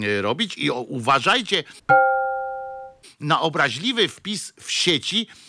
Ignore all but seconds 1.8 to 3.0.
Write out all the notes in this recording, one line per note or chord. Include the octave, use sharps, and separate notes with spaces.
C5 G5 F6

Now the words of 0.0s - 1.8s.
robić i uważajcie